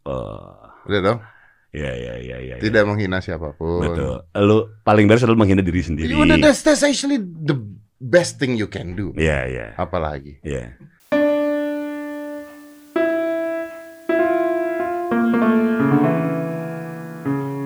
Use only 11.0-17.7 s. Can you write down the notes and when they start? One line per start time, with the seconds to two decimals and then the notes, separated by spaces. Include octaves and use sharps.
11.12 D4
12.96 E4
14.09 E4
14.19 F4
14.80 F4
15.11 A#3
15.33 A#3
15.42 A3
15.79 C#3
15.91 D3
16.04 E3
17.25 C#3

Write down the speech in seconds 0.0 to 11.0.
Oh, udah dong ya ya ya ya. ya. tidak menghina siapa pun Betul. Lu paling beres adalah menghina diri sendiri. Ya udah that's, that's actually the best thing you can do Iya iya apalagi iya.